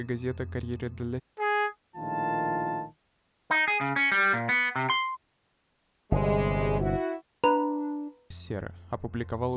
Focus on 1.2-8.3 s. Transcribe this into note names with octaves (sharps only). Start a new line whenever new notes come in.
G#4
A#1 A2 D#3 F4 A5
D#4
G#4
C#3
C#4
G3
A#2
B3
C3
C6
G1 C3 G3 G#3
E4 F#4
D4 B4 A#5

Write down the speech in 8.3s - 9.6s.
Сера» опубликовала